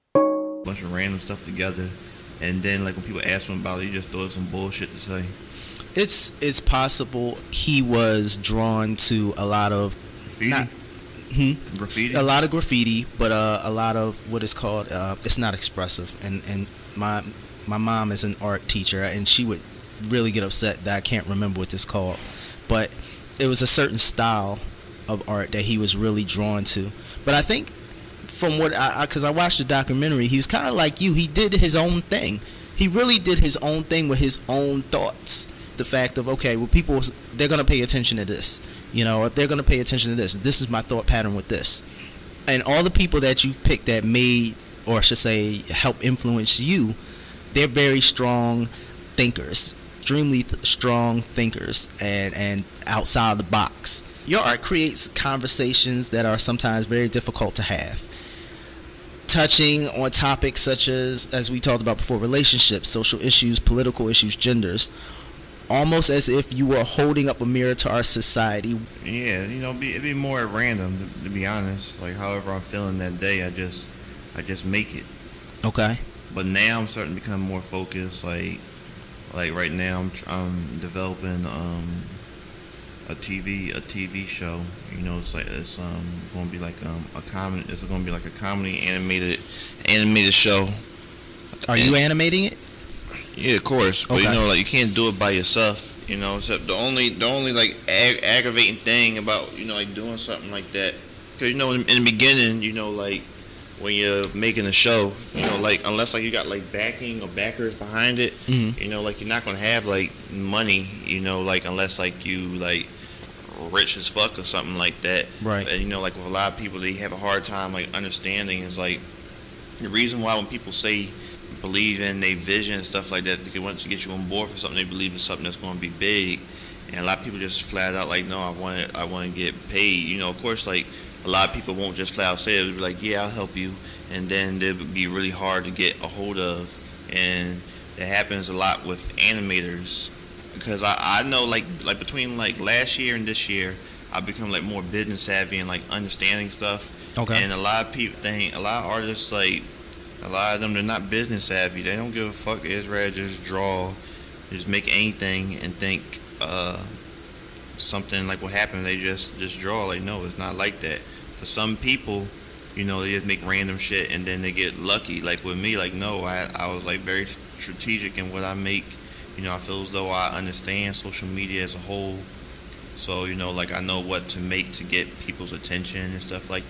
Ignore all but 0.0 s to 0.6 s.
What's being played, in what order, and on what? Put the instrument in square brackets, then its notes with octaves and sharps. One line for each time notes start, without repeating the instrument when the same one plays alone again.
[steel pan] D#4 C#5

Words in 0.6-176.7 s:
bunch of random stuff together, and then like when people ask him about it, he just throws some bullshit to say. It's it's possible he was drawn to a lot of Graffiti, not hmm, graffiti. a lot of graffiti, but uh, a lot of what is called uh, it's not expressive. And and my my mom is an art teacher, and she would really get upset that I can't remember what this called. But it was a certain style of art that he was really drawn to. But I think from what I because I, watched the documentary, he was kind of like you. He did his own thing. He really did his own thing with his own thoughts. the fact of okay, well, people they're gonna pay attention to this, you know, they're gonna pay attention to this. This is my thought pattern with this, and all the people that you've picked that made, or I should say, help influence you, they're very strong thinkers, extremely th- strong thinkers, and and outside the box. Your art creates conversations that are sometimes very difficult to have touching on topics such as as we talked about before relationships social issues political issues genders almost as if you were holding up a mirror to our society Yeah, you know, be, it'd be more at random to, to be honest. Like however I'm feeling that day, I just I just make it. okay But now I'm starting to become more focused. Like like right now I'm I'm developing um a TV a TV show. You know, it's like it's um going to be like um a comedy. It's going to be like a comedy animated animated show. are you animating it Yeah, of course. But you know, like you can't do it by yourself. You know, except the only the only like ag- aggravating thing about you know like doing something like that, because you know in, in the beginning, you know like when you're making a show, you know like unless like you got like backing or backers behind it, Mhm. you know like you're not gonna have like money. You know like unless like you like rich as fuck or something like that. Right. And you know like with a lot of people, they have a hard time like understanding is like the reason why when people say believe in their vision and stuff like that, they want to get you on board for something. They believe in something that's going to be big, and a lot of people just flat out like, no, I want to, I want to get paid. You know, of course, like a lot of people won't just flat out say it. They'll be like, yeah, I'll help you, and then it would be really hard to get a hold of, and that happens a lot with animators because I, I know like like between like last year and this year, I've become like more business savvy and like understanding stuff. okay And a lot of people think, a lot of artists, like, a lot of them, they're not business savvy. They don't give a fuck. It's rather just draw, just make anything and think uh, something like what happened. They just, just draw. Like, no, it's not like that. For some people, you know, they just make random shit and then they get lucky. Like with me, like, no, I, I was like very strategic in what I make. You know, I feel as though I understand social media as a whole. So, you know, like I know what to make to get people's attention and stuff like